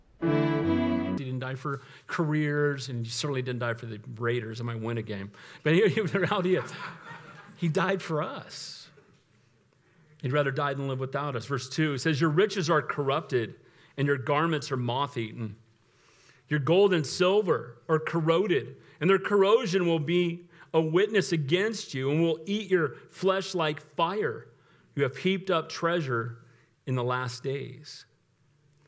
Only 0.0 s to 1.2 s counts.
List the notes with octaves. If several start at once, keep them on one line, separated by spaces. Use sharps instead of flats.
D3 E3 A3 E4
F#2 F#3 B3 E4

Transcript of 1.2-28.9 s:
He didn't die for careers. And he certainly didn't die for the Raiders. I might win a game. But he, the reality is, he died for us. He'd rather die than live without us. Verse 2 says, Your riches are corrupted, and your garments are moth eaten. Your gold and silver are corroded, and their corrosion will be a witness against you and will eat your flesh like fire. You have heaped up treasure in the last days.